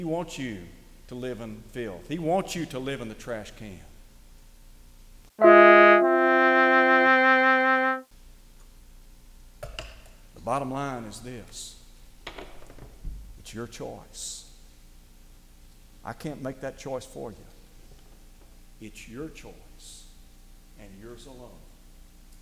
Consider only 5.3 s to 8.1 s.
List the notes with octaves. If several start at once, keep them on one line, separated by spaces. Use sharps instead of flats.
G#3 F4 E5
C4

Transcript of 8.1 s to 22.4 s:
The bottom line is this it's your choice. I can't make that choice for you. It's your choice and yours alone.